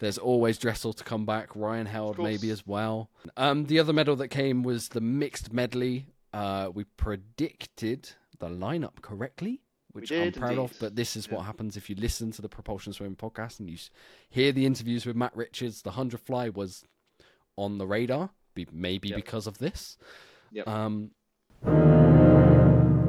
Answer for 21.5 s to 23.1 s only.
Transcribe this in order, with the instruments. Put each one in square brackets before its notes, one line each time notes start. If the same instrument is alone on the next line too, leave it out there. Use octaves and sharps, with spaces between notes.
[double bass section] D#2 B2 D3 D#3 F3